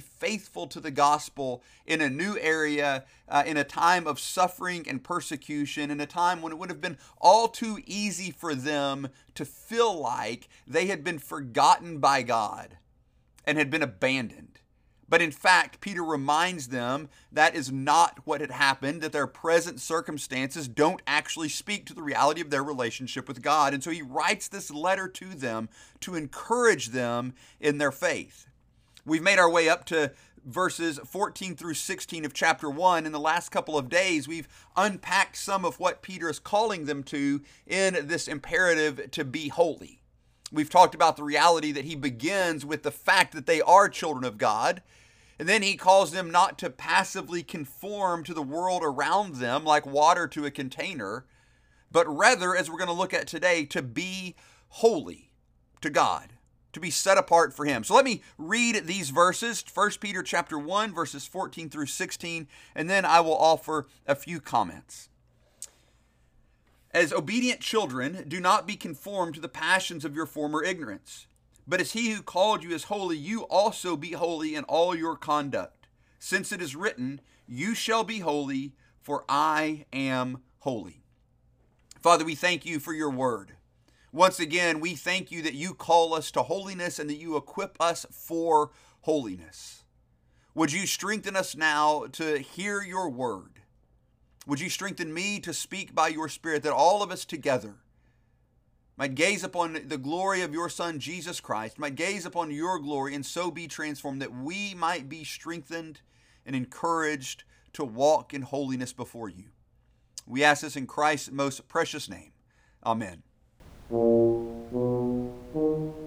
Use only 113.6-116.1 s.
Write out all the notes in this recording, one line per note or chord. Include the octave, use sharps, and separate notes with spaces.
A#2
B2
D#3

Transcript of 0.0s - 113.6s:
faithful to the gospel in a new area, uh, in a time of suffering and persecution, in a time when it would have been all too easy for them to feel like they had been forgotten by God and had been abandoned. But in fact, Peter reminds them that is not what had happened, that their present circumstances don't actually speak to the reality of their relationship with God. And so he writes this letter to them to encourage them in their faith. We've made our way up to verses 14 through 16 of chapter 1. In the last couple of days, we've unpacked some of what Peter is calling them to in this imperative to be holy. We've talked about the reality that he begins with the fact that they are children of God. And then he calls them not to passively conform to the world around them like water to a container, but rather, as we're going to look at today, to be holy to God, to be set apart for him. So let me read these verses, 1 Peter chapter 1 verses 14 through 16, and then I will offer a few comments. As obedient children, do not be conformed to the passions of your former ignorance. But as he who called you is holy, you also be holy in all your conduct. Since it is written, You shall be holy, for I am holy. Father, we thank you for your word. Once again, we thank you that you call us to holiness and that you equip us for holiness. Would you strengthen us now to hear your word? Would you strengthen me to speak by your Spirit that all of us together might gaze upon the glory of your Son, Jesus Christ, might gaze upon your glory and so be transformed that we might be strengthened and encouraged to walk in holiness before you. We ask this in Christ's most precious name. Amen.